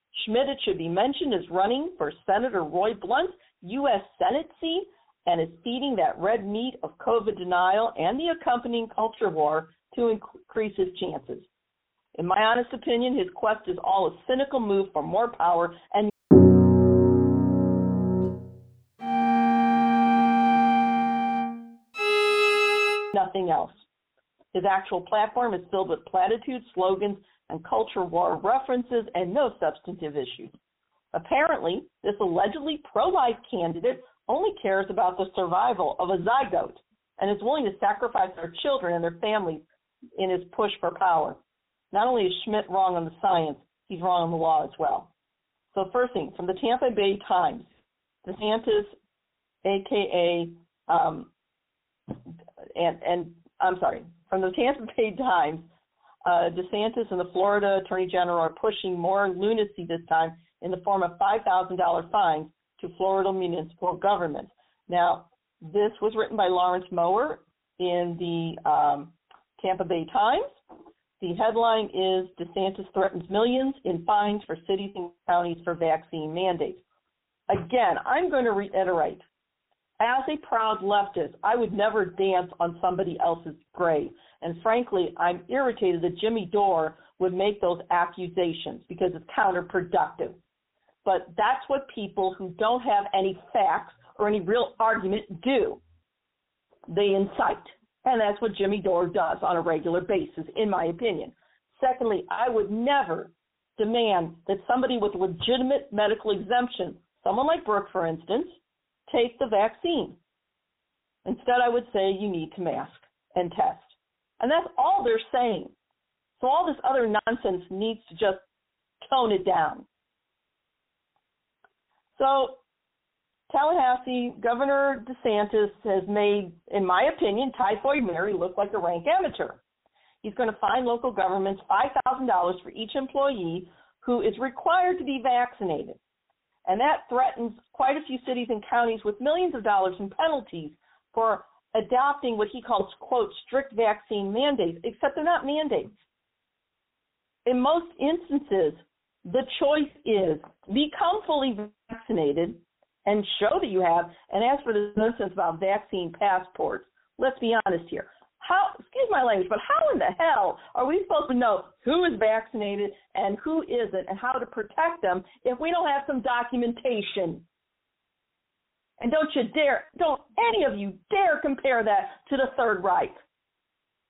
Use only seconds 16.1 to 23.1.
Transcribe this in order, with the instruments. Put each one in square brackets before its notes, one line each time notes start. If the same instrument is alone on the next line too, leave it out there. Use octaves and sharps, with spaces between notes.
[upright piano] F#2 B2 F#3
[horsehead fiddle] A#3 G5
[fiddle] G#4 E6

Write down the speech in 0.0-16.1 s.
Schmitt, it should be mentioned, is running for Senator Roy Blunt's U.S. Senate seat and is feeding that red meat of COVID denial and the accompanying culture war to increase his chances. In my honest opinion, his quest is all a cynical move for more power and